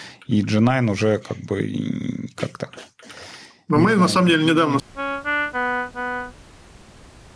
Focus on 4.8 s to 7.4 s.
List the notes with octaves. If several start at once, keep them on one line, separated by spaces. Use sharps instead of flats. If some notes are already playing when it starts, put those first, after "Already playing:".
C#4
D4
B3
B3